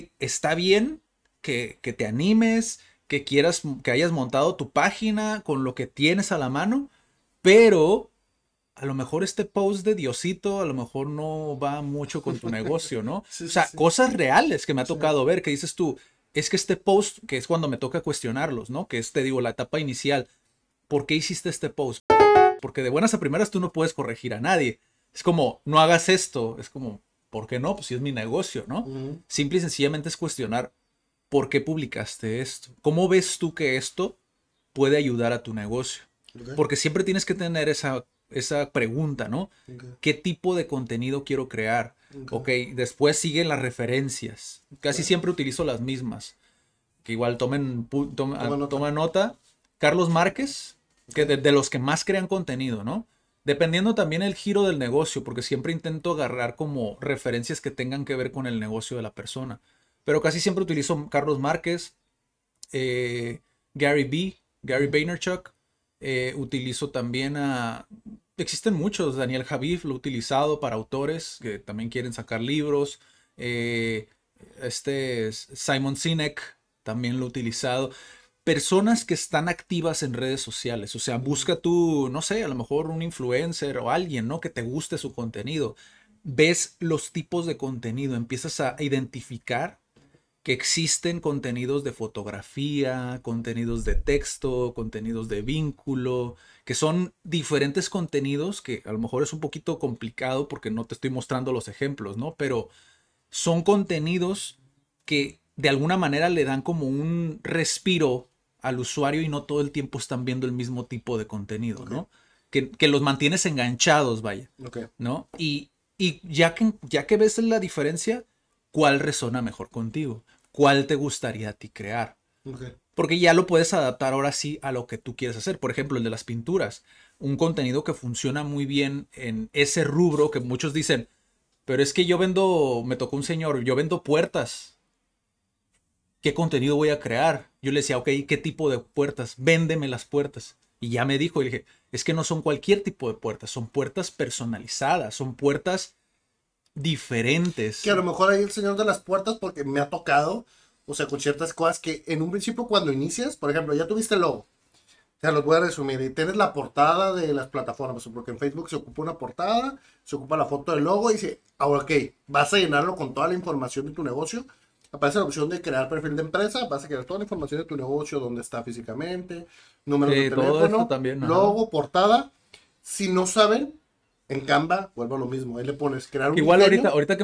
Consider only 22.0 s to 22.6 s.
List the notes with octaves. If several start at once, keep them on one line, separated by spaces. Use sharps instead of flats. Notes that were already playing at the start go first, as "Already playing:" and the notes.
A4
G#4
F#4